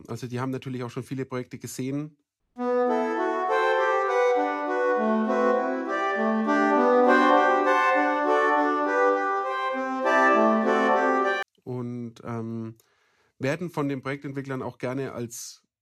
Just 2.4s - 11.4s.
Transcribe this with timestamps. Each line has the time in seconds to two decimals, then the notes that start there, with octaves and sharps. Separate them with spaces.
2.58 B3
2.88 E4 A4
3.18 F#4
3.48 A4 C5 G5
3.78 G4
4.08 B4 F#5
4.37 D4
4.67 F#4 B4
4.98 A3
5.27 C4 F#4 B4
5.57 E4
5.87 G4 D5
6.16 A3
6.46 D4 G4
6.76 B3
7.06 D4 F#4 C5 G5
7.36 G4
7.66 C5 F#5 A5
7.95 D4
8.25 F#4 A4 D5
8.55 D4
8.85 G4 B4
9.15 G4
9.44 C5 G5
9.75 C4
10.04 E4 G4 D5 A5
10.34 A3
10.64 C4 F#4 A4 D5
10.94 G4
11.24 D5 G5